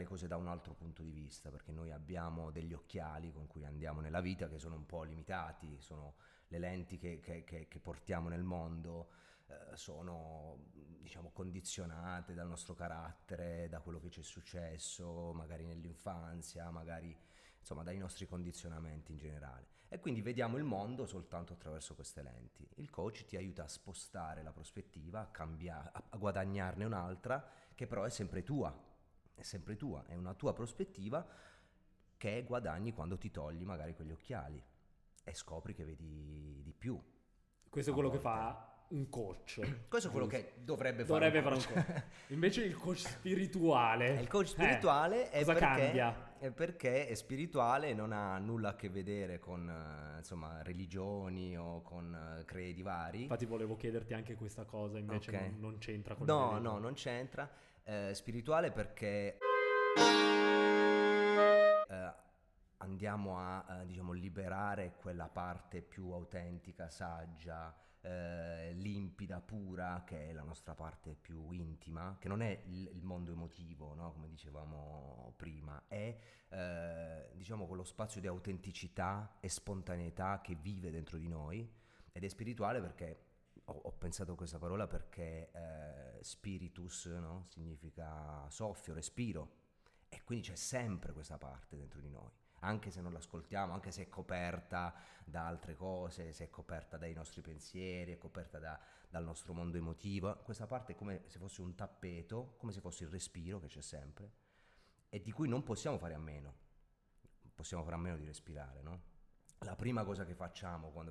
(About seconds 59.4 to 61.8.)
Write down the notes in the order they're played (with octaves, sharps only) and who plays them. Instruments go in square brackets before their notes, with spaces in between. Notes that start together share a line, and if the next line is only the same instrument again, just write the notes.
[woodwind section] G#4 B4 C5
[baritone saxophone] G#3 [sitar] A#3 A#4 [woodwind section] D#4 C#5
[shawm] D#5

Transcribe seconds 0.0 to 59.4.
cose da un altro punto di vista, perché noi abbiamo degli occhiali con cui andiamo nella vita che sono un po' limitati, sono le lenti che, che- che- che portiamo nel mondo, eh, sono diciamo condizionate dal nostro carattere, da quello che ci è successo, magari nell'infanzia, magari insomma dai nostri condizionamenti in generale. E quindi vediamo il mondo soltanto attraverso queste lenti. Il coach ti aiuta a spostare la prospettiva, a, cambiare, a, guadagnarne un'altra che però è sempre tua, è sempre tua, è una tua prospettiva che guadagni quando ti togli magari quegli occhiali e scopri che vedi di più. Questo è quello che volte. fa un coach. Questo è quello che dovrebbe fare Dovrebbe un fare un coach. Invece il coach spirituale. Il coach eh, spirituale è, cosa perché, cambia? è perché è spirituale, non ha nulla a che vedere con eh, insomma, religioni o con eh, credi vari. Infatti volevo chiederti anche questa cosa, invece Ok. non, non c'entra con No, no, non c'entra. Eh, spirituale perché